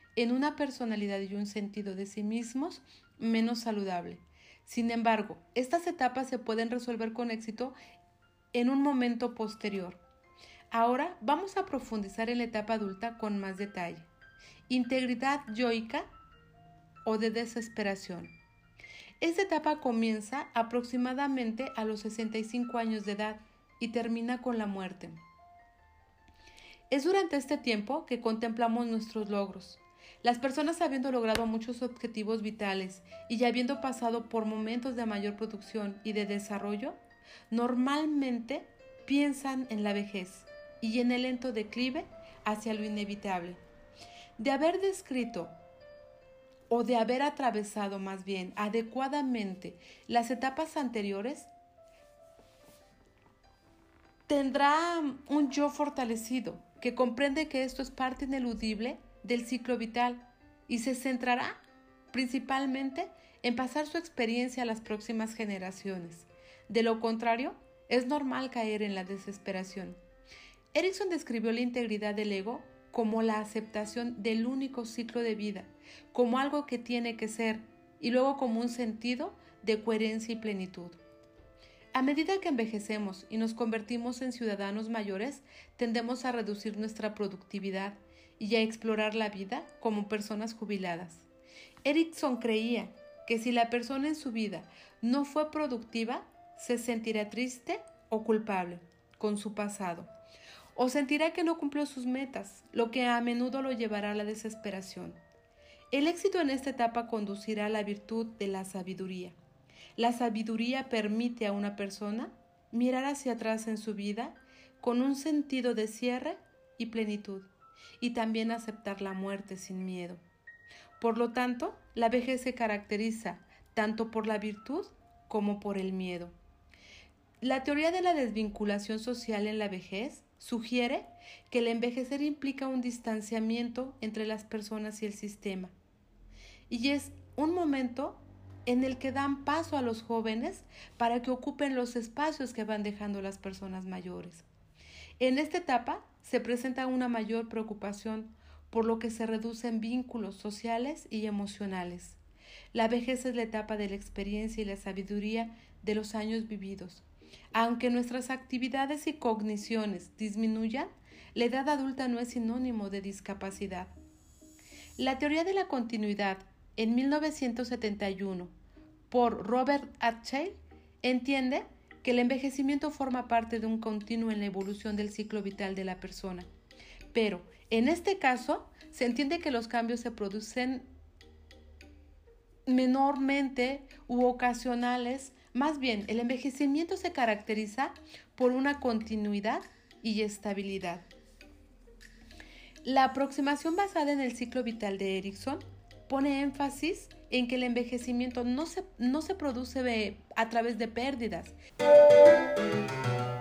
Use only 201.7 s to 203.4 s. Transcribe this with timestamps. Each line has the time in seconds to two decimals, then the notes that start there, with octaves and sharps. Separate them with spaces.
201.79 B3 D4
201.95 B3 D4
202.10 B3 D4
202.25 C4 E4
202.56 E3 G#3
202.72 C3
202.88 C3
203.04 B2
203.19 B2